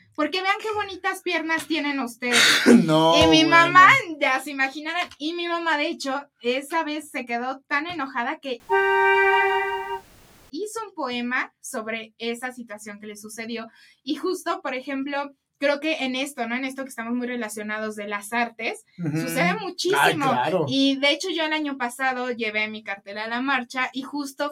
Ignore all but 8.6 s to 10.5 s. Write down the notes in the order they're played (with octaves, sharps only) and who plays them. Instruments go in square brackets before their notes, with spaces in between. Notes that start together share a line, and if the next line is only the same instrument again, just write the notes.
[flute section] G4 A#5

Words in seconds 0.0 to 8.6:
Porque vean qué bonitas piernas tienen ustedes. No. Y mi mamá, ya se imaginarán, y mi mamá, de hecho, esa vez se quedó tan enojada que